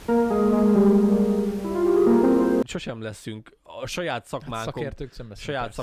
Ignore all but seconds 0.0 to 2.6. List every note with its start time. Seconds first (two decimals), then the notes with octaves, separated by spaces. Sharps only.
0.08 A#3 A#4
0.30 G#3 G#4
0.52 G#3 G#4
0.75 G3 G4
1.64 E4
1.75 F4
1.85 G4
1.96 G#4
2.06 A#3 A#4
2.23 C4 C5
2.39 C4 C5